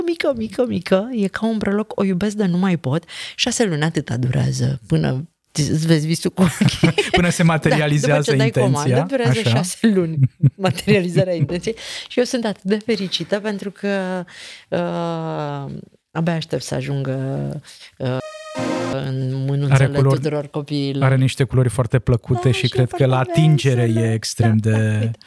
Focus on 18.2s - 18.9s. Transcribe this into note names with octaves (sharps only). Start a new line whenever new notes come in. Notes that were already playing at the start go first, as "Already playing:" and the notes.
Already playing: D#5
A#2 F3 C4 D#4 C5